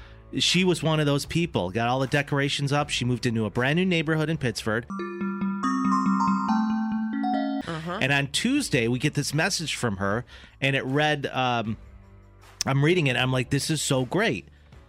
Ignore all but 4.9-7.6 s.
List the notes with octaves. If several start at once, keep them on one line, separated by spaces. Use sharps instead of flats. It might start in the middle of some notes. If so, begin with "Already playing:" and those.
Already playing: G3 D6
F4
G3
G3
C4 C#6 D#6
G3
C6 D6
G3
A#5 C6
G3
A3 G5 A5
A3
A3
C#4
F#5
C#4 D#5 F5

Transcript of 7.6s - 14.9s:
Uh-huh. And on Tuesday, we get this message from her, and it read, um, I'm reading it. I'm like, this is so great.